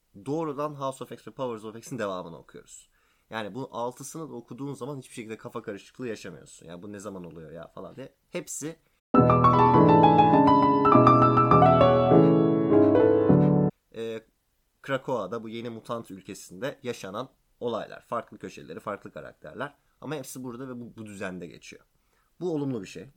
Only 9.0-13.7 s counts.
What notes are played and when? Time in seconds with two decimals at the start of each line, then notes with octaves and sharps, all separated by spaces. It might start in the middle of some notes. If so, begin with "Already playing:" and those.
9.14 E2 B2 G#3 B3 E6
9.30 D6
9.44 C#6
9.53 B5
9.59 A5
9.74 G#2 E3 A3 D4 B5
9.89 A5
10.03 G#5
10.18 G#5
10.33 C#3 G#3 D4 A5
10.47 B5
10.62 B5
10.85 E6
10.92 B2 G#3 C#4 E4 D6
11.07 D6
11.22 E6
11.37 E6
11.51 E2 B2 G#3 C#4 D6
11.62 F#5
11.66 E5
11.81 C#5
12.10 C#3 E3 A3 E4
12.70 G#2 G#3 C#4 E4
12.95 B4
13.00 A4
13.29 D2 D3 F#3 B3 D4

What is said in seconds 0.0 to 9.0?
doğrudan House of X ve Powers of X'in devamını okuyoruz. Yani bu 6'sını da okuduğun zaman hiçbir şekilde kafa karışıklığı yaşamıyorsun. Ya bu ne zaman oluyor ya falan diye. Hepsi